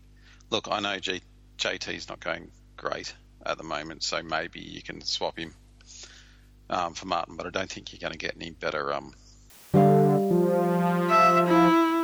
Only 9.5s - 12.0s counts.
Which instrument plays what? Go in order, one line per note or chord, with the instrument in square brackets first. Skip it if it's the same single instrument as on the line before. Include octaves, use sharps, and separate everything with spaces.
[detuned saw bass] D3 [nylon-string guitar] G3 D#5 F5
[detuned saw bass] F3
[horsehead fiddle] E5
E4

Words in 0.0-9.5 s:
Look, I know G, JT's not going great at the moment, so maybe you can swap him um, for Martin, but I don't think you're going to get any better um,